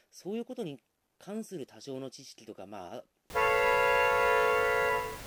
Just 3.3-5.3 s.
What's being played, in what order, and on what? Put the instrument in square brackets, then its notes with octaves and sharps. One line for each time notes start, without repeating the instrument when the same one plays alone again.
[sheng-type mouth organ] A4 B4 C#5 F5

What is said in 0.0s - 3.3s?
そういうことに関する多少の知識とか、まあ、